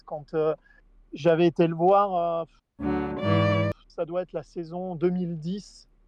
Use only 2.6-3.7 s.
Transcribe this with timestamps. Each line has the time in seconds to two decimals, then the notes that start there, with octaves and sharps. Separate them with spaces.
2.79 D2 D3 F#3
3.19 G#2 E3 D5